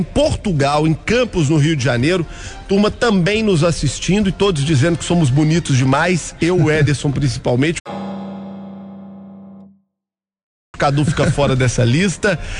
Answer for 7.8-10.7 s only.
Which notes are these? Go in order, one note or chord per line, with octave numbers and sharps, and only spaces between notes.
E2 G2 A#2 C#3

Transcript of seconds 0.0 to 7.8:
em Portugal, em Campos, no Rio de Janeiro. Turma também nos assistindo e todos dizendo que somos bonitos demais. Eu, o Ederson, principalmente.